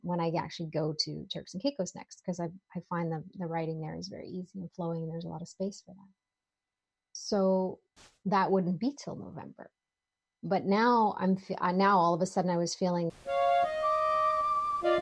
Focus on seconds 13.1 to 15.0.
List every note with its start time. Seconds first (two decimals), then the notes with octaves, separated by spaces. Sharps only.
13.27 C#5 F5
13.63 D#5
13.83 D6
14.84 F4 D5 D#5 F5